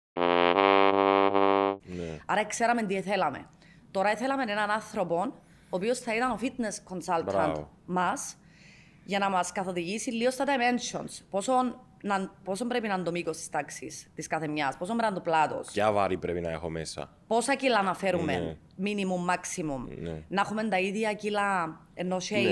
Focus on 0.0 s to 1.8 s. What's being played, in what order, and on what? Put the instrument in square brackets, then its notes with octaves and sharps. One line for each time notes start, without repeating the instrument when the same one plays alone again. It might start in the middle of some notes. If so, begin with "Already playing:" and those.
[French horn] F2
G2
G2
G2